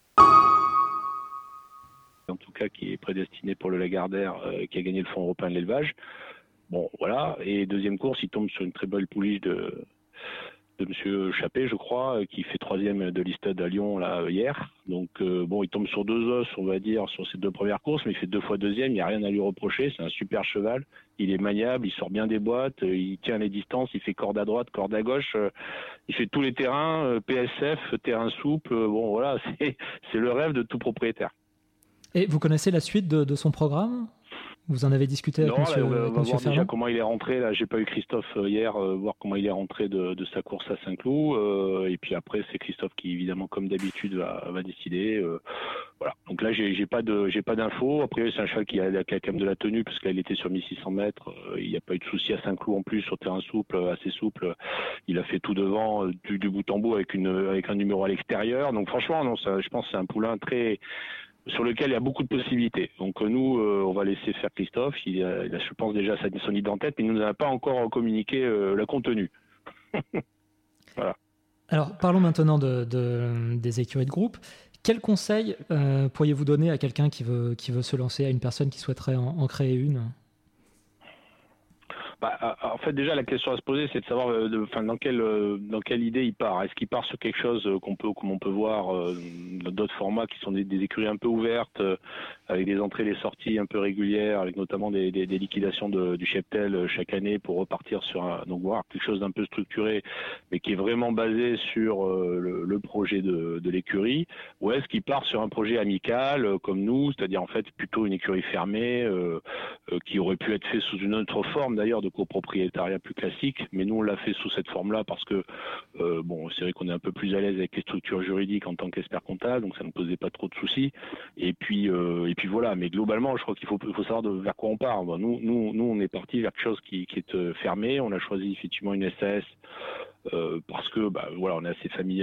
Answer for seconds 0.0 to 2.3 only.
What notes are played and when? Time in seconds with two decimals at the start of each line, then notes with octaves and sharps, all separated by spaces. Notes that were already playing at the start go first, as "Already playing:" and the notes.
0.18 C#6 D#6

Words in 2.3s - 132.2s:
en tout cas qui est prédestiné pour le Lagardère, qui a gagné le Fonds européen de l'élevage. Bon, voilà. Et deuxième course, il tombe sur une très belle pouliche de de Monsieur Chappé, je crois, qui fait troisième de l'Istade à Lyon là hier. Donc bon, il tombe sur deux os, on va dire, sur ces deux premières courses, mais il fait deux fois deuxième. Il n'y a rien à lui reprocher. C'est un super cheval il est maniable, il sort bien des boîtes, euh, il tient les distances, il fait corde à droite, corde à gauche, euh, il fait tous les terrains, euh, PSF, terrain souple, bon voilà, c'est le rêve de tout propriétaire. Et vous connaissez la suite de, son programme? Vous en avez discuté avec non, monsieur, on va, voir déjà comment il est rentré. Là, j'ai pas eu Christophe hier, voir comment il est rentré de, sa course à Saint-Cloud. et puis après, c'est Christophe qui, évidemment, comme d'habitude, va, va décider. Voilà. Donc là, j'ai pas de, j'ai pas d'infos. Après, c'est un cheval qui a, qui a, quand même de la tenue parce qu'il était sur 1600 mètres. Euh, il n'y a pas eu de souci à Saint-Cloud en plus sur terrain souple, assez souple. Il a fait tout devant, du, du bout en bout avec une, avec un numéro à l'extérieur. Donc franchement, non, ça, je pense que c'est un poulain très sur lequel il y a beaucoup de possibilités. Donc nous, on va laisser faire Christophe. Il a, je pense déjà son idée en tête, mais il nous a pas encore communiqué le contenu. Alors parlons maintenant de, de, des écuries de groupe. Quel conseil euh, pourriez-vous donner à quelqu'un qui veut se lancer, à une personne qui souhaiterait en créer une? Bah, euh, en fait, déjà, la question à se poser, c'est de savoir, euh, enfin, dans quelle euh, dans quelle idée il part. Est-ce qu'il part sur quelque chose qu'on peut, comme on peut voir dans d'autres formats qui sont des, des, écuries un peu ouvertes, avec des entrées, et des sorties un peu régulières, avec notamment des, des, des liquidations de, du cheptel chaque année pour repartir sur un, donc voir quelque chose d'un peu structuré, mais qui est vraiment basé sur le, le, projet de, de l'écurie, ou est-ce qu'il part sur un projet amical comme nous, c'est-à-dire en fait plutôt une écurie fermée qui aurait pu être fait sous une autre forme d'ailleurs de copropriétariat plus classique, mais nous on l'a fait sous cette forme-là parce que euh, bon, c'est vrai qu'on est un peu plus à l'aise avec les structures juridiques en tant qu'expert comptable, donc ça ne posait pas trop de soucis. Et puis euh, et puis voilà, mais globalement, je crois qu'il faut, savoir de, vers quoi on part. nous nous nous on est parti vers quelque chose qui, est euh, fermé. On a choisi effectivement une SAS parce que bah, voilà, on est assez familier